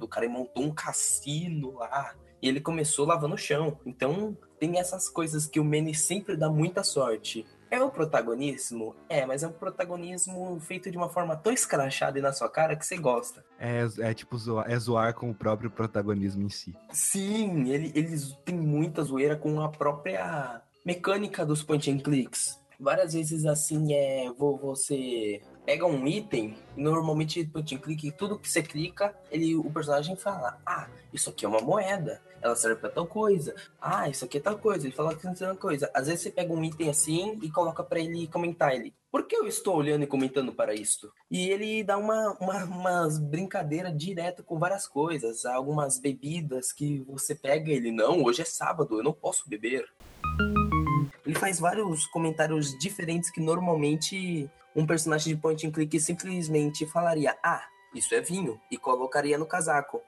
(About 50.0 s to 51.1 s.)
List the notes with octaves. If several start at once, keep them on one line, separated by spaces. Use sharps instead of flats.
D#2 D#6
G#3 F6
D#2 D#6
D#3 C#6
C#3 C6